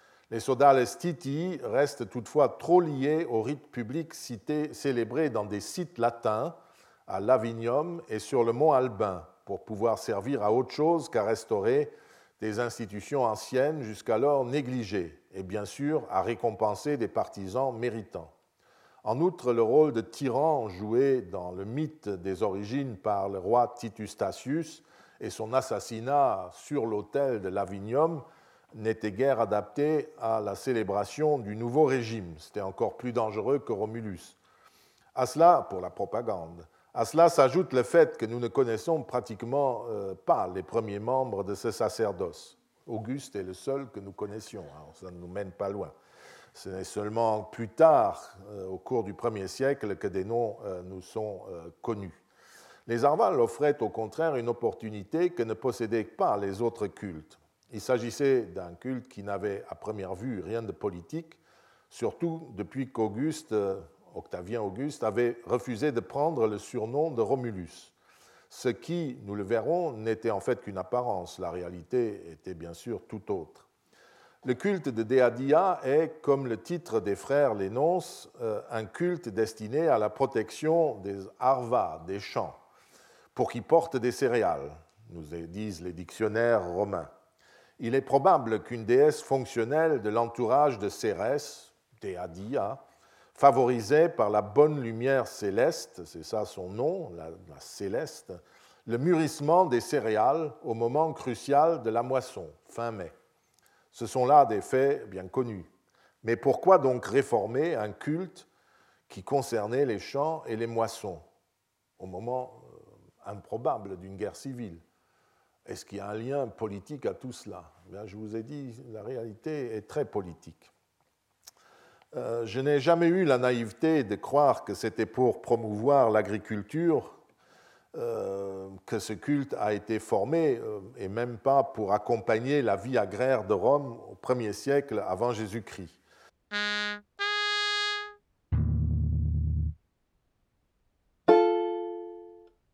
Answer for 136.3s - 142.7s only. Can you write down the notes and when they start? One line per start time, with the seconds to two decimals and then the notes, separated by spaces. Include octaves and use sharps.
136.53 G#3
137.21 G#4
138.52 D#2 A2 D3 A#3
141.28 F4 A4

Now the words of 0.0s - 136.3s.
Les sodales titi restent toutefois trop liés aux rites publics cités, célébrés dans des sites latins, à Lavinium et sur le mont Albin, pour pouvoir servir à autre chose qu'à restaurer des institutions anciennes jusqu'alors négligées, et bien sûr à récompenser des partisans méritants. En outre, le rôle de tyran joué dans le mythe des origines par le roi Titus Statius et son assassinat sur l'autel de Lavinium n'était guère adapté à la célébration du nouveau régime. C'était encore plus dangereux que Romulus. À cela, pour la propagande, à cela s'ajoute le fait que nous ne connaissons pratiquement euh, pas les premiers membres de ce sacerdoce. Auguste est le seul que nous connaissions, hein, ça ne nous mène pas loin. Ce n'est seulement plus tard, euh, au cours du premier siècle, que des noms euh, nous sont connus. Les Arvales offraient au contraire une opportunité que ne possédaient pas les autres cultes. Il s'agissait d'un culte qui n'avait à première vue rien de politique, surtout depuis qu'Auguste Octavien Auguste, avait refusé de prendre le surnom de Romulus, ce qui, nous le verrons, n'était en fait qu'une apparence. La réalité était bien sûr tout autre. Le culte de Déadia est, comme le titre des frères l'énonce, euh, un culte destiné à la protection des arvas, des champs, pour qu'ils portent des céréales, nous disent les dictionnaires romains. Il est probable qu'une déesse fonctionnelle de l'entourage de Cérès, Déadia, favorisait par la bonne lumière céleste, c'est ça son nom, la, céleste, le mûrissement des céréales au moment crucial de la moisson, fin mai. Ce sont là des faits bien connus. Mais pourquoi donc réformer un culte qui concernait les champs et les moissons au moment euh, improbable d'une guerre civile? Est-ce qu'il y a un lien politique à tout cela? Eh Je vous ai dit, la réalité est très politique. Euh, je n'ai jamais eu la naïveté de croire que c'était pour promouvoir l'agriculture euh, que ce culte a été formé, et même pas pour accompagner la vie agraire de Rome au premier siècle avant Jésus-Christ.